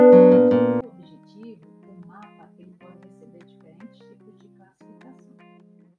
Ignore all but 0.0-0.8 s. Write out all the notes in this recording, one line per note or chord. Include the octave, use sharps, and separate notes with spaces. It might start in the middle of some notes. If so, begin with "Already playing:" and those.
Already playing: B3 D4
F#3
A#2
A#2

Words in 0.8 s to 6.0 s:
objetivo, o mapa ele pode receber diferentes tipos de classificação.